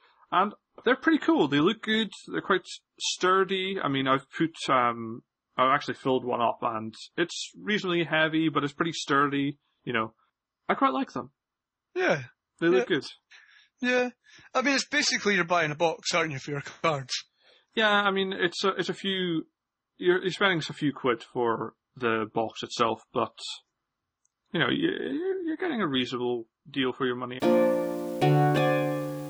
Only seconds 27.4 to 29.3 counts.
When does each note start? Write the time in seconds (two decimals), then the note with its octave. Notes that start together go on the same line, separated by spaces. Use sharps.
27.42 F3 A#3 D4
28.21 D3 F#4
28.55 C5 D5 G#5